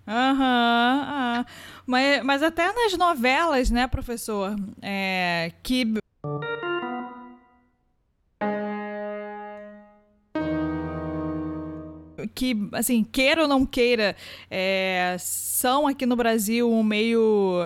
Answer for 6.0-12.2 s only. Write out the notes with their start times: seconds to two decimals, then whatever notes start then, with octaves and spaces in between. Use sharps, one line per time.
6.24 D3
6.42 A#4
6.63 F4
6.82 B3
8.41 G#3
10.35 E2 D#3 D#4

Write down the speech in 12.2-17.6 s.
que, assim, queira ou não queira, é, são aqui no Brasil um meio.